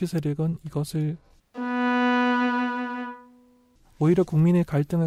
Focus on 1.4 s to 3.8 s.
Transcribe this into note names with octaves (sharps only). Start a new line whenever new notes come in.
B3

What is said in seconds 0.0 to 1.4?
세력은 이것을